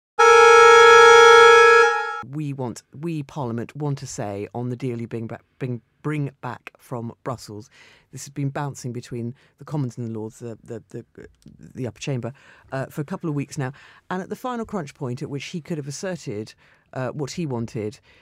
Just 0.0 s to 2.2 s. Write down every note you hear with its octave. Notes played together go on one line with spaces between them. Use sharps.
A4 A#4 G#5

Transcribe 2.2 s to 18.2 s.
We want, we Parliament want to say on the deal you bring back, bring, bring back from Brussels. This has been bouncing between the Commons and the Lords, the the the, the upper chamber, uh, for a couple of weeks now. And at the final crunch point, at which he could have asserted uh, what he wanted,